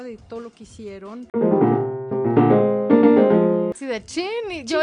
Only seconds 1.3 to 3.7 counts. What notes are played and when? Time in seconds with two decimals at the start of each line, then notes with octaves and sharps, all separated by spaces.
1.34 A#3
1.41 F3 G#3
1.51 D#3 G3
1.61 A#2 D3
1.71 C3
2.11 C3
2.24 A#2
2.36 A#2 D3
2.50 G#3 C4
2.90 A#3 D4
3.03 A#3 D4
3.16 G#3 C4
3.30 F3 G#3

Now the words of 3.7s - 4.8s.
Sí, de chin, yo